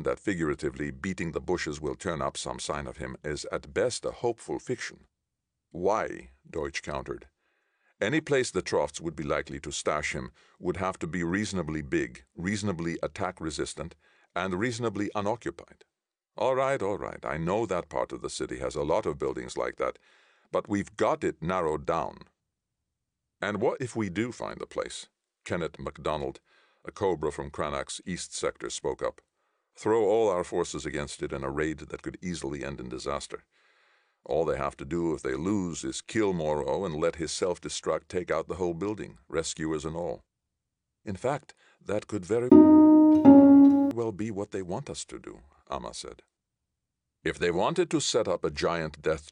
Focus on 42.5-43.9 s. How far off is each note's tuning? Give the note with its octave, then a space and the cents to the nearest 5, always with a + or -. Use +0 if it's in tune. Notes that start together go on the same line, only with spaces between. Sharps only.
D#4 -15
C#4 +10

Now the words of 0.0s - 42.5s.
that figuratively beating the bushes will turn up some sign of him is at best a hopeful fiction. Why? Deutsch countered. Any place the Trofts would be likely to stash him would have to be reasonably big, reasonably attack resistant, and reasonably unoccupied. All right, all right, I know that part of the city has a lot of buildings like that, but we've got it narrowed down. And what if we do find the place? Kenneth MacDonald, a Cobra from Cranach's East Sector, spoke up. Throw all our forces against it in a raid that could easily end in disaster. All they have to do if they lose is kill Moreau and let his self destruct take out the whole building, rescuers and all. In fact, that could very